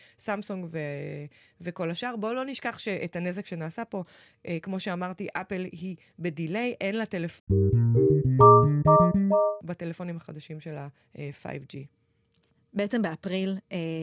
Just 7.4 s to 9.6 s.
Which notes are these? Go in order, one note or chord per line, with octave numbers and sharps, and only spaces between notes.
G2 D#4 G4 A#4
A#2
C3 D#4 G4 A#4
D3
C3
A#2 G#4 D#5 A#5 D6
D3
D#3 G#4 D#5 A#5 D6
F3
G3
G#4 D#5 A#5 D6